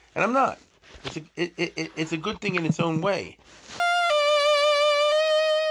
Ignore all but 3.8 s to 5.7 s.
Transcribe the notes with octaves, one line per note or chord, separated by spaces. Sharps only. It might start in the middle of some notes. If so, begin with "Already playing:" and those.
Already playing: F5
D5
D#5